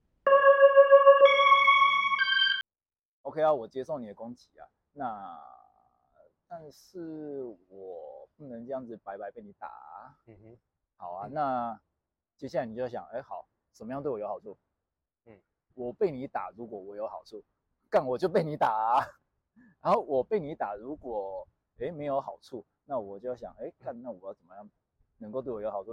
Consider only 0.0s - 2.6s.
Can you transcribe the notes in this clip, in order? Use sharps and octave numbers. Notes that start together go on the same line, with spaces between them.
C#5
C#6
G6